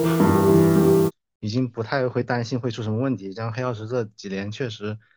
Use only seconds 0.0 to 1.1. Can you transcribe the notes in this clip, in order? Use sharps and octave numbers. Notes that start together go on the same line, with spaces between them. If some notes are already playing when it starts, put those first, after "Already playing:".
Already playing: E3 A#4
G2
G4
E3
G2 G4